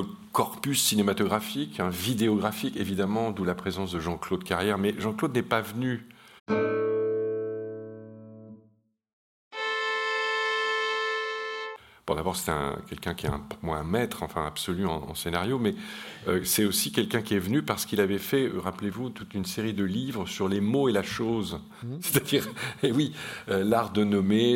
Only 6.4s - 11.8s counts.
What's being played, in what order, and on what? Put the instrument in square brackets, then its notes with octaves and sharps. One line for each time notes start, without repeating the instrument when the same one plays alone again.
[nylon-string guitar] A2 A3 D4 D#5
[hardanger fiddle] A4 C5